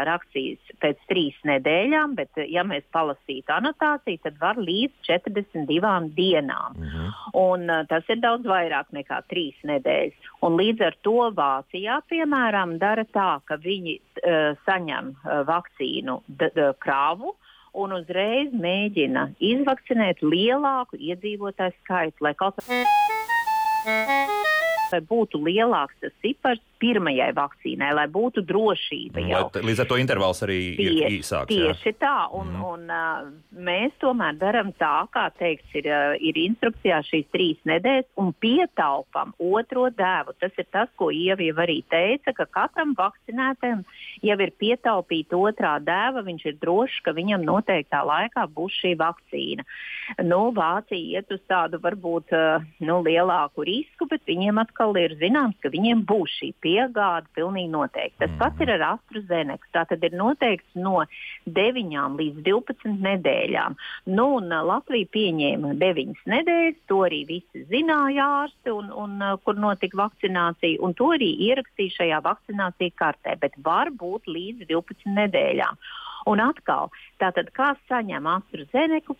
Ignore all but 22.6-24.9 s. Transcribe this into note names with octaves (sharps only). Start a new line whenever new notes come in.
B3
G#5
A4
A#5
A5
A5
A3
C#4
G#4
D#5
E5
A5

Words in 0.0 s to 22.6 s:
rakstīts, pēc trīs nedēļām, bet, ja mēs palasītu anotāciju, tad var līdz 42 dienām. -hmm. un, uh, tas ir daudz vairāk nekā trīs nedēļas. Un līdz ar to Vācijā, piemēram, dara tā, ka viņi uh, saņem uh, vakcīnu krāvu un uzreiz mēģina izvakcinēt lielāku iedzīvotāju skaitu, lai kaut